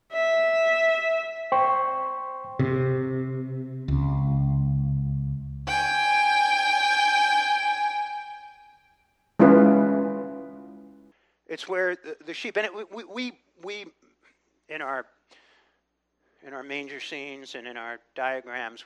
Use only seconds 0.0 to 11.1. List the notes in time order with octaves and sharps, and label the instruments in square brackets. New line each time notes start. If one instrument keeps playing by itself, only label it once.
[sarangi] E5
[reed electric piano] C5 G5 C6 C#6
[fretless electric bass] C3
C#2
[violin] G5 G#5
[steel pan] G#3 C#4 E4 F4 B4